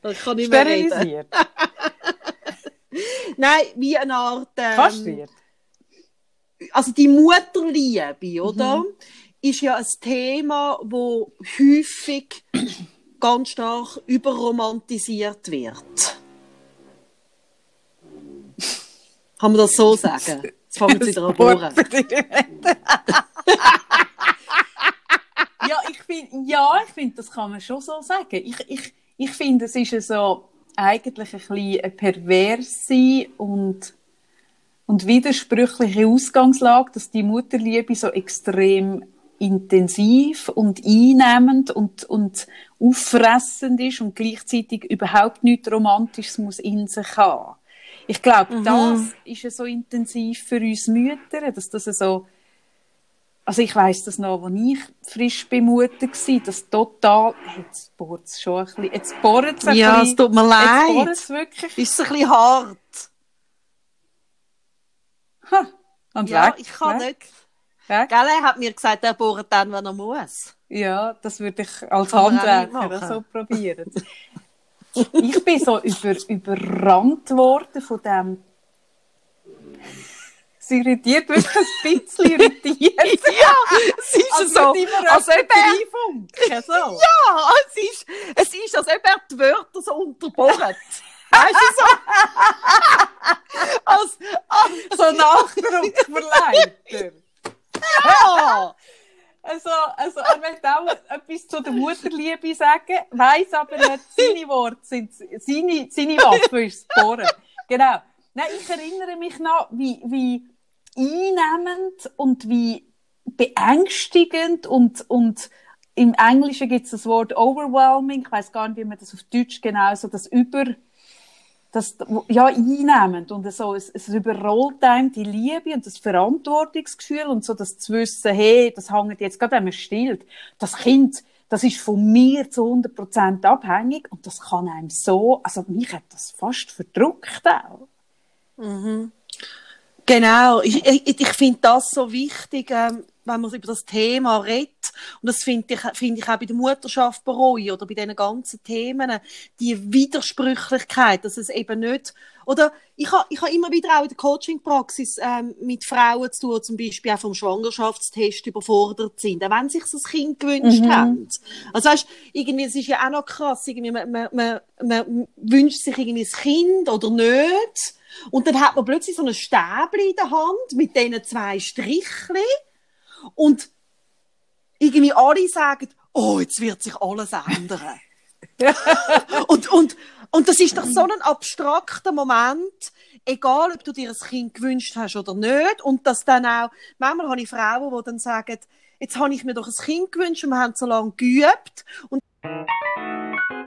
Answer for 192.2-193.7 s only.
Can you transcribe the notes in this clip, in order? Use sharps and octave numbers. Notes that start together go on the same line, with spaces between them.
D#3 E3
A#5 C#6
D5 B5
E3 A3 D#4 F#4 A4
C#6 F#6
C4 F#4 G#4 B4 C5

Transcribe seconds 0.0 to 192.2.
Das kann ich Sterilisiert. nein, wie eine Art. Ähm, Kastriert. Also die Mutterliebe, oder? Mhm. Ist ja ein Thema, wo häufig ganz stark überromantisiert wird. Kann man das so sagen? Jetzt fangen wir wieder an bohren. ja, ich finde, ja, ich finde, das kann man schon so sagen. Ich, ich, ich finde, es ist so eigentlich ein bisschen eine perverse und, und widersprüchliche Ausgangslage, dass die Mutterliebe so extrem intensiv und einnehmend und, und auffressend ist und gleichzeitig überhaupt nichts Romantisches muss in sich haben. Ich glaube, mhm. das ist ja so intensiv für uns Mütter, dass das so, also ich weiss das noch, als ich frisch bei Mutter war, das total, jetzt bohrt es schon ein bisschen, jetzt bohrt es ein ja, bisschen. Ja, es tut mir leid. Jetzt bohrt es wirklich. Ist ein bisschen hart. Ha, und ja, weg, ich kann weg. nicht. Weg. Gell, er hat mir gesagt, er bohrt dann, wenn er muss. Ja, das würde ich als Handwerker so probieren. ich bin so über, überrannt worden von dem. Es irritiert wirklich ein bisschen irritiert. ja, es ist also so, als ob er... So. Ja, es ist, es ist, als ob er die Wörter so unterbohrt. Weißt du, so... als, als, so Nachdruckverleiter. Ja! Also, also er möchte auch etwas zu der Mutterliebe sagen, weiss aber nicht, seine Worte sind, seine, seine Waffe ist das Bohren. Genau. Nein, ich erinnere mich noch, wie, wie einnehmend und wie beängstigend und, und im Englischen gibt es das Wort overwhelming, ich weiß gar nicht, wie man das auf Deutsch genau so, das über, das, ja, einnehmend und so, es, es überrollt einem die Liebe und das Verantwortungsgefühl und so das zu wissen, hey, das hängt jetzt gerade, wenn man stillt, das Kind, das ist von mir zu 100% abhängig und das kann einem so, also mich hat das fast verdrückt auch. Mhm. Genau, ich, ich, ich finde das so wichtig, ähm, wenn man über das Thema redet. Und das finde ich, finde ich auch bei der Mutterschaft bereue oder bei diesen ganzen Themen, die Widersprüchlichkeit, dass es eben nicht, oder ich habe ich ha immer wieder auch in der Coaching-Praxis ähm, mit Frauen zu tun, zum Beispiel auch vom Schwangerschaftstest überfordert sind, auch wenn sich so ein Kind gewünscht mhm. haben. Also weißt, irgendwie, es ist ja auch noch krass, irgendwie, man, man, man, man wünscht sich irgendwie ein Kind oder nicht und dann hat man plötzlich so ein Stäbchen in der Hand mit diesen zwei Strichchen. Und irgendwie alle sagen, oh, jetzt wird sich alles ändern. und, und, und das ist doch so ein abstrakter Moment, egal ob du dir ein Kind gewünscht hast oder nicht. Und das dann auch, manchmal habe ich Frauen, die dann sagen, jetzt habe ich mir doch ein Kind gewünscht und wir haben so lange geübt und